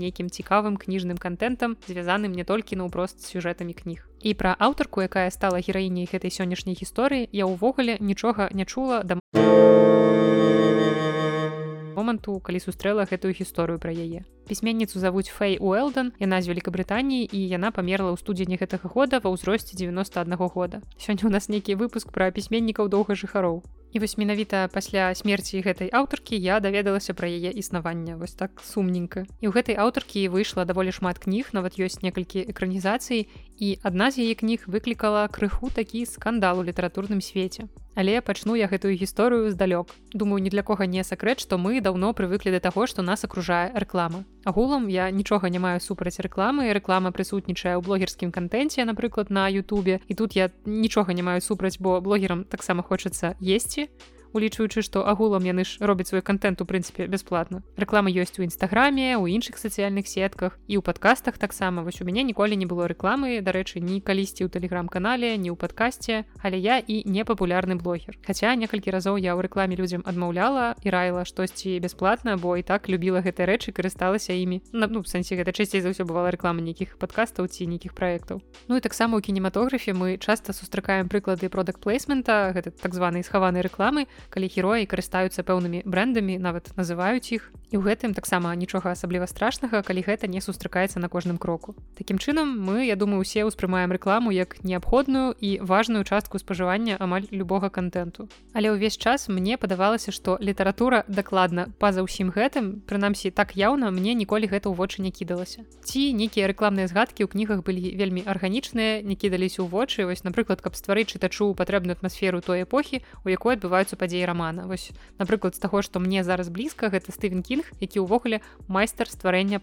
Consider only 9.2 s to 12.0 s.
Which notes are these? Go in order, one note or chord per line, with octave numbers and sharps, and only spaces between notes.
A2 D#3 F3 A3